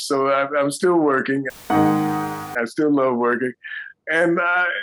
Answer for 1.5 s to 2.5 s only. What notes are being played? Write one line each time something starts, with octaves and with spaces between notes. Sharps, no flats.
G#2 D#3 G#3 F#5